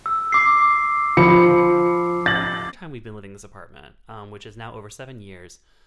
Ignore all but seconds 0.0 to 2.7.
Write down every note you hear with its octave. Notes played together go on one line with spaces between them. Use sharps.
E6
D6 C7
F3 B5 C#7
A6 F#7